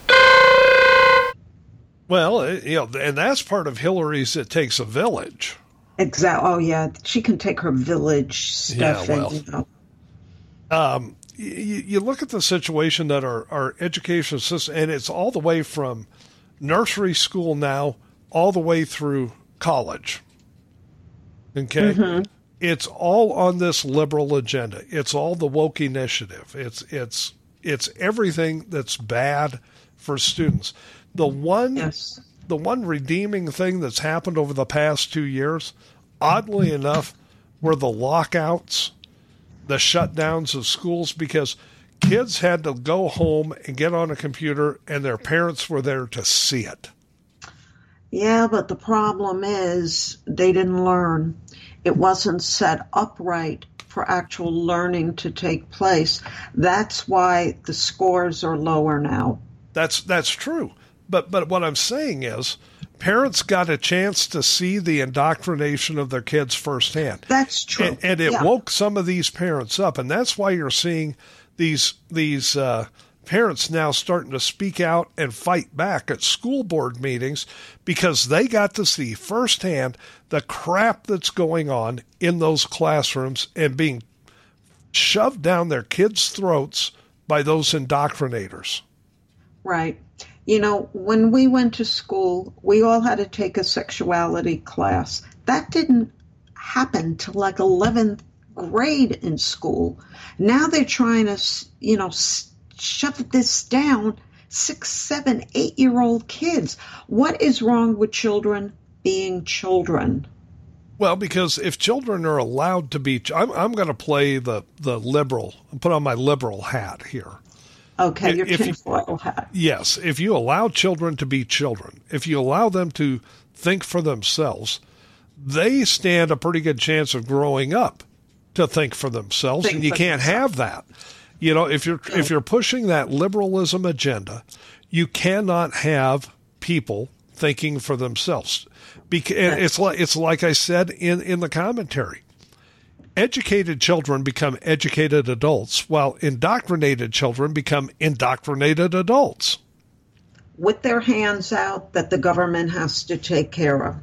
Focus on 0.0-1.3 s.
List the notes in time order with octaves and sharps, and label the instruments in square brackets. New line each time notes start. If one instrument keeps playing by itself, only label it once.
[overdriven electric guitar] B4 C5